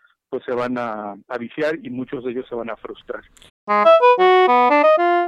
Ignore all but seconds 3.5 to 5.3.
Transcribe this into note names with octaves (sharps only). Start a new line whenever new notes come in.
G#3
E5
B4
F#4
B3
D4
D#5
F4